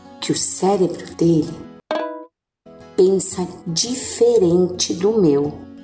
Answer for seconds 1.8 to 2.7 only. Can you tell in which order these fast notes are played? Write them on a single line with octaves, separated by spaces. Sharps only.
D#4 E4 B4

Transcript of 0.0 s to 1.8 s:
que o cérebro dele